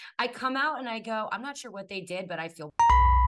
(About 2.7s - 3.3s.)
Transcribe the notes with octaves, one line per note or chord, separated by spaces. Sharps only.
A#5
B1 B5